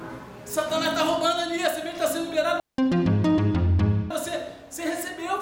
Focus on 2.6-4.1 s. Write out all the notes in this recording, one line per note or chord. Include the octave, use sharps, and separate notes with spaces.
C4
F3
G#2
D#4
G#2
F2
G#2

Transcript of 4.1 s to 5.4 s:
você, você recebeu,